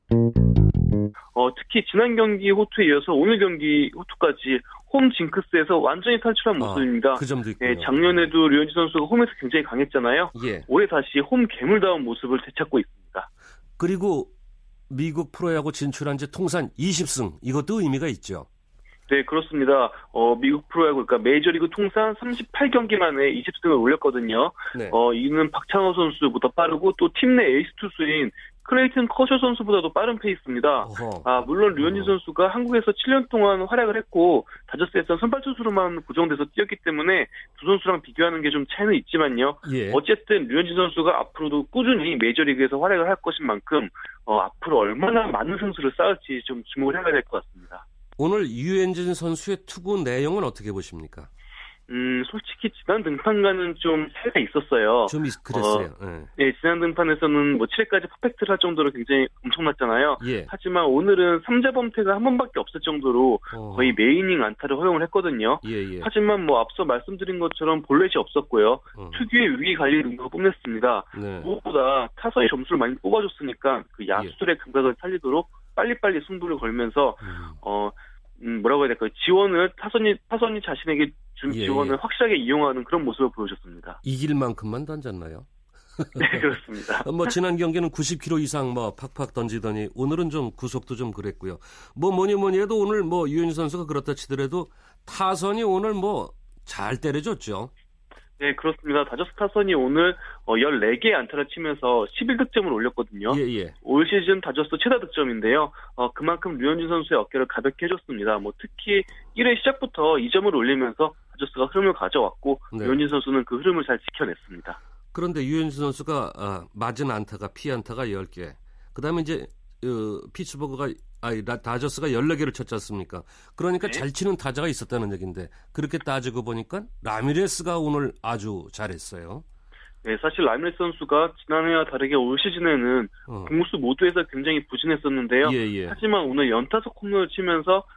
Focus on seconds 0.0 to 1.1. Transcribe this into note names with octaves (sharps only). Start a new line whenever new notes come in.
A#2
A#1
G#1
E1
G#2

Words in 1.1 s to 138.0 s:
어, 특히 지난 경기 호투에 이어서 오늘 경기 호투까지 홈 징크스에서 완전히 탈출한 모습입니다. 아, 그 점도 있고요. 네, 작년에도 류현진 선수가 홈에서 굉장히 강했잖아요. 예. 올해 다시 홈 괴물다운 모습을 되찾고 있습니다. 그리고 미국 프로야구 진출한 지 통산 20승 이것도 의미가 있죠. 네, 그렇습니다. 어, 미국 프로야구, 그러니까 메이저리그 통산 38경기 만에 20승을 올렸거든요. 네. 어, 이는 박찬호 선수보다 빠르고 또팀내 에이스 투수인 클레이튼 커쇼 선수보다도 빠른 페이스입니다. 어허. 아, 물론 류현진 어. 선수가 한국에서 7년 동안 활약을 했고 다저스에서 선발 투수로만 고정돼서 뛰었기 때문에 두 선수랑 비교하는 게좀 차이는 있지만요. 예. 어쨌든 류현진 선수가 앞으로도 꾸준히 메이저리그에서 활약을 할 것인 만큼 어, 앞으로 얼마나 많은 승수를 쌓을지 좀 주목을 해봐야 될것 같습니다. 오늘 유현진 선수의 투구 내용은 어떻게 보십니까? 음, 솔직히 지난 등판과는 좀 차이가 있었어요. 좀 있- 그랬어요. 예. 네, 지난 등판에서는 뭐 7회까지 퍼펙트를 할 정도로 굉장히 엄청났잖아요. 예. 하지만 오늘은 3자 범퇴가 한 번밖에 없을 정도로 어. 거의 메이닝 안타를 허용을 했거든요. 예, 예. 하지만 뭐 앞서 말씀드린 것처럼 볼넷이 없었고요. 어. 특유의 위기 관리 능력을 뽐냈습니다. 네. 무엇보다 타선이 점수를 많이 뽑아줬으니까 그 야수들의 감각을 살리도록 빨리빨리 승부를 걸면서 음. 어 음, 뭐라고 해야 될까요? 지원을 타선이 타선이 자신에게 준 예, 지원을 예. 확실하게 이용하는 그런 모습을 보여줬습니다. 이길 만큼만 던졌나요? 네 그렇습니다. 뭐 지난 경기는 90km 이상 뭐 팍팍 던지더니 오늘은 좀 구속도 좀 그랬고요. 뭐 뭐니 뭐니 해도 오늘 뭐 유현진 선수가 그렇다 치더라도 타선이 오늘 뭐잘 때려줬죠. 네 그렇습니다. 다저스 타선이 오늘 어, 14개의 안타를 치면서 11득점을 올렸거든요. 예, 예. 올 시즌 다저스 최다 득점인데요. 어, 그만큼 류현진 선수의 어깨를 가볍게 해줬습니다. 뭐 특히 1회 시작부터 2점을 올리면서 다저스가 흐름을 가져왔고 네. 류현진 선수는 그 흐름을 잘 지켜냈습니다. 그런데 류현진 선수가 아, 맞은 안타가 피 안타가 10개. 그다음에 이제 어, 피츠버그가 아니 라- 다저스가 14개를 쳤지 않습니까? 그러니까 네. 잘 치는 타자가 있었다는 얘기인데 그렇게 따지고 보니까 라미레스가 오늘 아주 잘했어요. 네, 사실 라미레스 선수가 지난해와 다르게 올 시즌에는 어. 공수 모두에서 굉장히 부진했었는데요. 예, 예. 하지만 오늘 연타석 홈런을 치면서